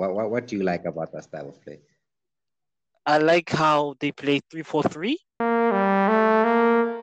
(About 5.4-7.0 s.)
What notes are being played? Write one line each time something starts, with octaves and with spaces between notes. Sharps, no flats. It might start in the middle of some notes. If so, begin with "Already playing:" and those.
Already playing: A#3
G3
A3
A#3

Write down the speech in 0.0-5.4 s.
What, what what do you like about that style of play? I like how they play three four three